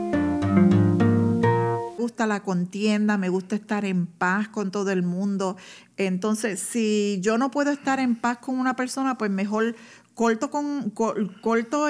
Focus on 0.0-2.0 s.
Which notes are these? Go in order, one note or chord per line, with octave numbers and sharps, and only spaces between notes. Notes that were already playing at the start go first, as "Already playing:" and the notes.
Already playing: G#3 F4
F2 D4
G2
F3
G#2
G#2 A#3
A#2 A#4